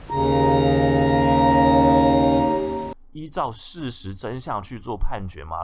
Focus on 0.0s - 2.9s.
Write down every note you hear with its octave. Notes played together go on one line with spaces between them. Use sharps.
D#2 C#3 A#5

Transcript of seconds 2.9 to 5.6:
依照事实真相去做判决嘛。